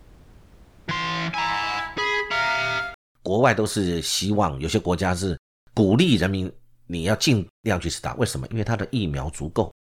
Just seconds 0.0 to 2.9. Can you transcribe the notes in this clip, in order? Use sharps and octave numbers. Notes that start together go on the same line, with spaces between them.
E3 C6
E4 G#5 A#5
G#4 B5
E5 F5 A#5